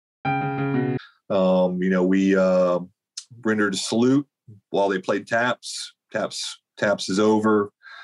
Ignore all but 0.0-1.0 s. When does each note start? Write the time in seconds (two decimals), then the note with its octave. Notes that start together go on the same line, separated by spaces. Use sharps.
0.25 C#3 G5
0.41 C#3
0.58 C#3
0.74 B2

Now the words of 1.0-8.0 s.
Um, you know, we uh, rendered a salute while they played taps. Taps taps is over.